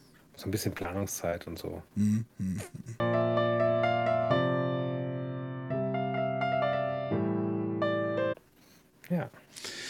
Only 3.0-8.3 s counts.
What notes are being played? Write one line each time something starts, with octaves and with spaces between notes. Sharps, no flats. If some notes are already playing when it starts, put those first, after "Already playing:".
Already playing: A#2 F3 D5
E5
D5
E5
F5
E5
C3 F3 D5
C3 G3 E5
F5
F5
E5
F5
E5
D5
E5
A2 E3 G3
D5
C5